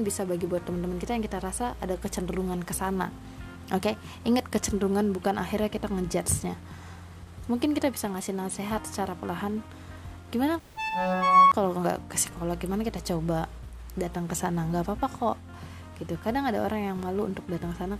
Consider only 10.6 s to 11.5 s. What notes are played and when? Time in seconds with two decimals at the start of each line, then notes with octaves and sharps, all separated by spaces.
10.78 A5
10.95 F#3
11.22 C#6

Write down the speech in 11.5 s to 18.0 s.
kalau nggak ke psikolog? Gimana kita coba datang ke sana? Nggak apa-apa kok. Gitu. Kadang ada orang yang malu untuk datang ke sana